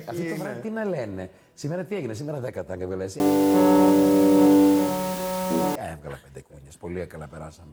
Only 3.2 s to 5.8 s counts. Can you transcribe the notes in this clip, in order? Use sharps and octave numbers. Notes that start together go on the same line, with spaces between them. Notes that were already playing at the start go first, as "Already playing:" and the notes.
Already playing: G2 D3
F#3
F#3
D3
F#3
F#3
E2
D3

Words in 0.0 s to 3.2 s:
Έχει, Αυτή το ναι. βράδυ τι να λένε; Σήμερα τι έγινε, σήμερα 10 τα έβγαλε εσύ.